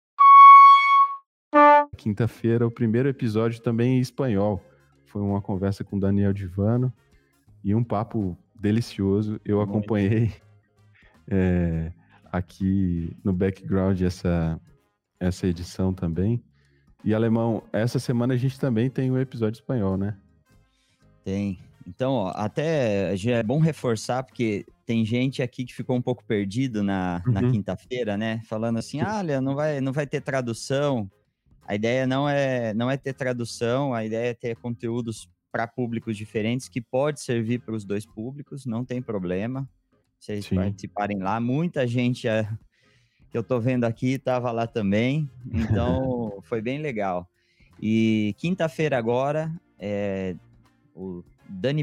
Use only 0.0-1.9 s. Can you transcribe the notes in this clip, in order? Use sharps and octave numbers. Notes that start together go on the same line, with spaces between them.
C#6
D4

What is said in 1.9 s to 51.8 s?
quinta-feira, o primeiro episódio também em espanhol. Foi uma conversa com Daniel Divano e um papo delicioso. Eu acompanhei é, aqui no background essa, essa edição também. E alemão, essa semana a gente também tem um episódio espanhol, né? Tem. Então, ó, até já é bom reforçar, porque tem gente aqui que ficou um pouco perdido na, uhum. na quinta-feira, né? Falando assim, ah, olha, não vai, não vai ter tradução. A ideia não é, não é ter tradução, a ideia é ter conteúdos para públicos diferentes que pode servir para os dois públicos, não tem problema. Vocês Sim. participarem lá. Muita gente é, que eu estou vendo aqui estava lá também, então foi bem legal. E quinta-feira agora, é, o Danny